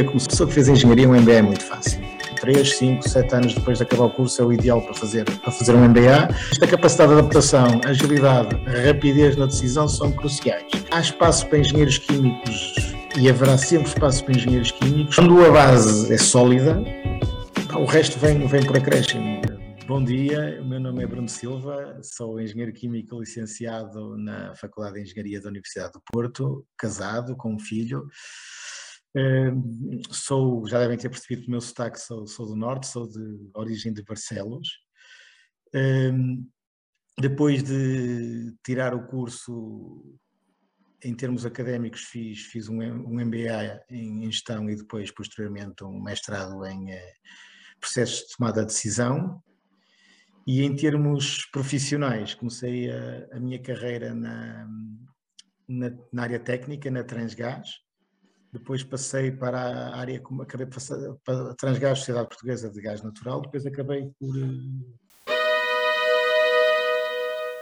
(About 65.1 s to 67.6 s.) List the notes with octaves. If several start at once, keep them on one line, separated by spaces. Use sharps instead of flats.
B4 D#5